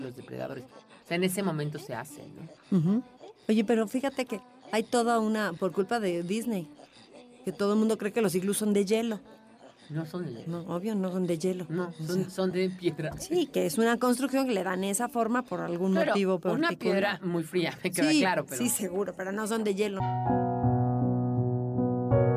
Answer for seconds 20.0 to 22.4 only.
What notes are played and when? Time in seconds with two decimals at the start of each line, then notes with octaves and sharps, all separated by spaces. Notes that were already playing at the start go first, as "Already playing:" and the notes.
Already playing: B2 F#5 A#5
20.26 F#3 B3 F5 G#5
20.63 B2
21.01 F#3 B3
21.37 B2
21.74 F#3 B3
22.11 B2 A#4 C#5